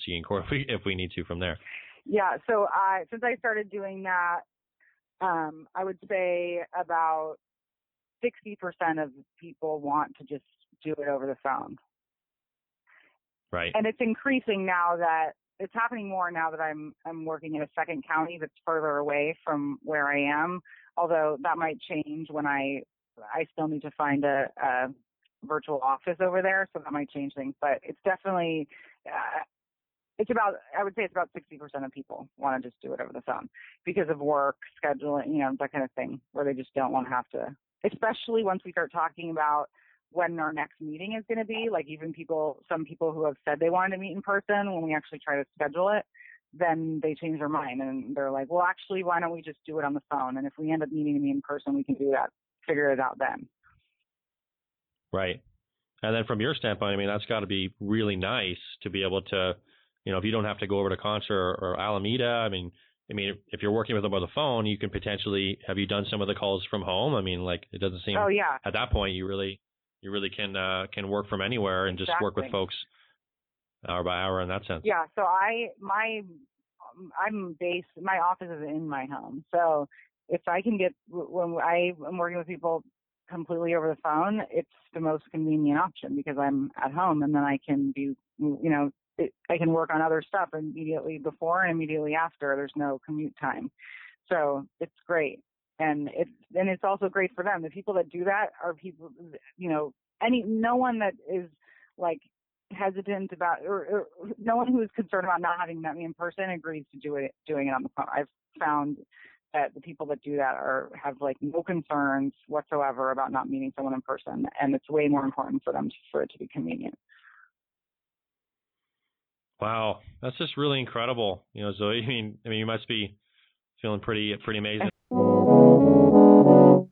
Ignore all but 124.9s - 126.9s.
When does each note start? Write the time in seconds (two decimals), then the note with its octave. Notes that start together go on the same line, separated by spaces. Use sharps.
125.12 G#2 F#3 B3
125.45 C#3 E3 G#3 B3
125.77 E2 D3 G#3 C#4
126.10 G#3 B3 D4
126.41 C#3 F#3 B3 D4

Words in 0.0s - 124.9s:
see in court if we, if we need to from there. Yeah, so I since I started doing that, um, I would say about sixty percent of people want to just do it over the phone, Right. and it's increasing now that it's happening more now that I'm I'm working in a second county that's further away from where I am. Although that might change when I I still need to find a, a virtual office over there, so that might change things. But it's definitely uh, it's about I would say it's about sixty percent of people want to just do it over the phone because of work, scheduling, you know, that kind of thing, where they just don't want to have to. Especially once we start talking about when our next meeting is going to be, like even people, some people who have said they wanted to meet in person, when we actually try to schedule it, then they change their mind and they're like, well, actually, why don't we just do it on the phone? And if we end up needing to meet in person, we can do that, figure it out then. Right. And then from your standpoint, I mean, that's got to be really nice to be able to, you know, if you don't have to go over to Contra or, or Alameda, I mean, I mean, if you're working with them on the phone, you can potentially have you done some of the calls from home? I mean, like it doesn't seem. Oh yeah. At that point, you really, you really can uh, can work from anywhere and just exactly. work with folks hour by hour in that sense. Yeah. So I my I'm based. My office is in my home. So if I can get when I am working with people completely over the phone, it's the most convenient option because I'm at home and then I can do, you know, it, I can work on other stuff immediately before and immediately after. There's no commute time. So it's great. And it's, and it's also great for them. The people that do that are people, you know, any, no one that is like hesitant about, or, or no one who is concerned about not having met me in person agrees to do it, doing it on the phone. I've found that the people that do that are have like no concerns whatsoever about not meeting someone in person, and it's way more important for them for it to be convenient. Wow, that's just really incredible. You know, Zoe. I mean, I mean, you must be feeling pretty pretty amazing